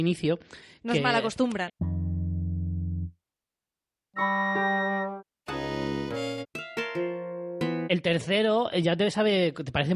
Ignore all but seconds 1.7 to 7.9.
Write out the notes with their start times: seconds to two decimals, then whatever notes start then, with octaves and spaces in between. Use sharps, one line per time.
1.81 F2 D#3
4.16 G3 B5 C#6 E6 A#6
4.55 G4
5.48 C#2 D#4 G#4 B4 F#5 A5
6.10 A#2 C#4 F5
6.55 E5 F5
6.77 A#4 C#5 A5 C6
6.95 F3
7.61 E3 B3 C5 B5